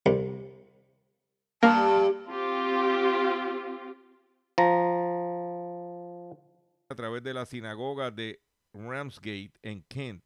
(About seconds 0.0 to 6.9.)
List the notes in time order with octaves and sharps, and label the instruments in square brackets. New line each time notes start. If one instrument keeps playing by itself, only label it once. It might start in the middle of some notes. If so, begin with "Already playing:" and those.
[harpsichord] C2
[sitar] G2 [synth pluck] A#3 [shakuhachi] A5
[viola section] C4 F4 G4
[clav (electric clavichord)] F3 A#5